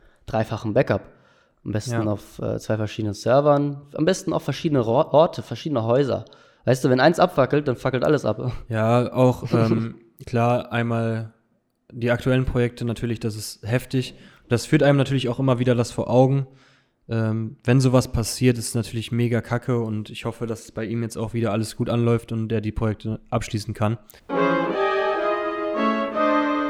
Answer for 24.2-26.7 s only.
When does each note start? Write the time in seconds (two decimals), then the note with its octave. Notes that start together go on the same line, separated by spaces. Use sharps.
24.32 E3 F3 C#4 G#4 B4 C5
24.70 G4 A4 D5 D#5 G5 G#5
25.19 E4 F4 G#4 D#5
25.75 A3 C#4 C#5 E5
26.13 D4 A4 C5 D#5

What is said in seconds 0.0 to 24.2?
dreifachen Backup. Am besten Ja. auf äh, zwei verschiedenen Servern, am besten auf verschiedene Orte, verschiedene Häuser. Weißt du, wenn eins abfackelt, dann fackelt alles ab. Ja, auch ähm, klar, einmal die aktuellen Projekte natürlich, das ist heftig. Das führt einem natürlich auch immer wieder das vor Augen. Ähm, wenn sowas passiert, ist es natürlich mega kacke und ich hoffe, dass bei ihm jetzt auch wieder alles gut anläuft und der die Projekte abschließen kann.